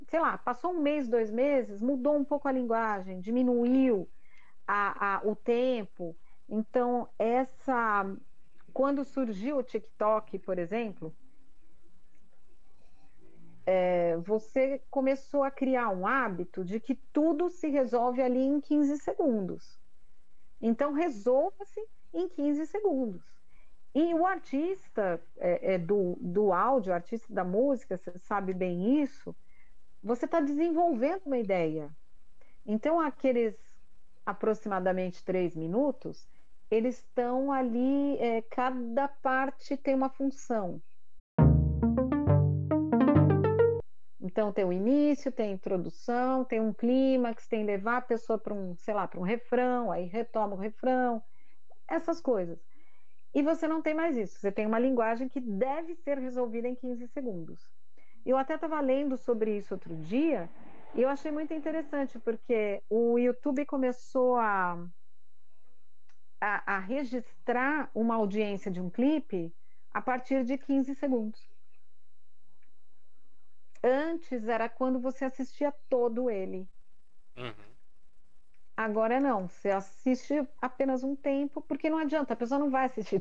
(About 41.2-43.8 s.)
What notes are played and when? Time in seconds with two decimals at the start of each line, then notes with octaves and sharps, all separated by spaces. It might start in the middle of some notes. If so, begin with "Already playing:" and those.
41.38 D2 C3 D#3 A#3
41.83 A#3
41.98 C4
42.12 D4
42.27 G2 D3
42.71 D#4
42.92 A#3
43.00 C4
43.08 D4
43.15 G2 D3 D#4
43.30 G4
43.44 A4
43.59 A#4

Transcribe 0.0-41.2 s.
sei lá, passou um mês, dois meses, mudou um pouco a linguagem, diminuiu a, a, o tempo. Então, essa. Quando surgiu o TikTok, por exemplo, é, você começou a criar um hábito de que tudo se resolve ali em 15 segundos. Então, resolva-se em 15 segundos. E o artista é, é, do, do áudio, o artista da música, você sabe bem isso, você está desenvolvendo uma ideia. Então, aqueles aproximadamente três minutos, eles estão ali, é, cada parte tem uma função.